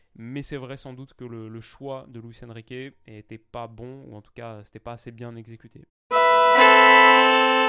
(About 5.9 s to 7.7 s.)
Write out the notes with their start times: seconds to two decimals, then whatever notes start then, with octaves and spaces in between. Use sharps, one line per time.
6.12 B4 E5
6.55 C4 A4 B5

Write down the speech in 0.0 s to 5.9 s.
mais c'est vrai sans doute que le, choix de Luis Enrique n'était pas bon, ou en tout cas, c'était pas assez bien exécuté.